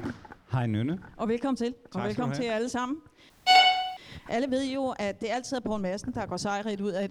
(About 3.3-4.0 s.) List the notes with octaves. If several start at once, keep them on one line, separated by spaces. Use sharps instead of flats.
F#5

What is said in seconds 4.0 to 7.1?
Alle ved jo, at det altid er Poul Madsen, der går sejrigt ud af et